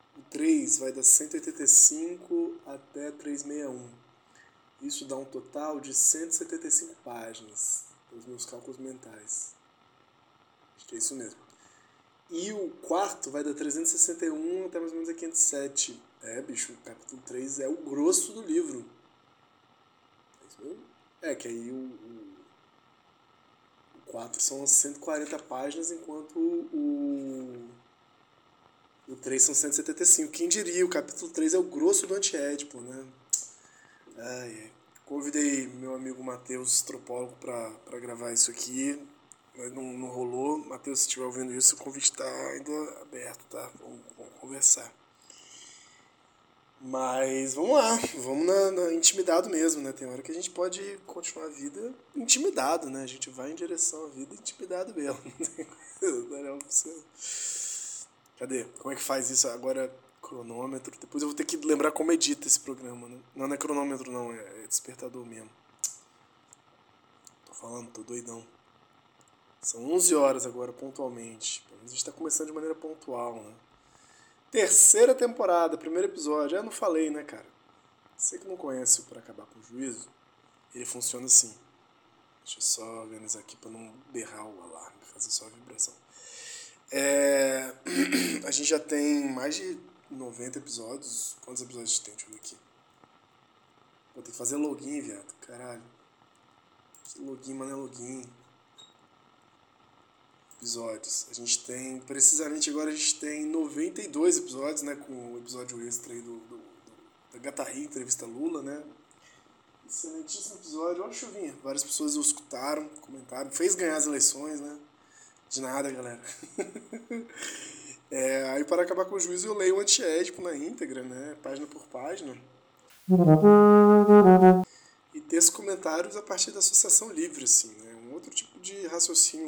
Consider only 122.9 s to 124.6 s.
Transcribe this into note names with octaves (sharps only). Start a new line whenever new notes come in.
F#3
F3
D#3
G#3
G#3
F#3
F#3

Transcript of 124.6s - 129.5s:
E textos comentários a partir da associação livre, assim, né, um outro tipo de raciocínio,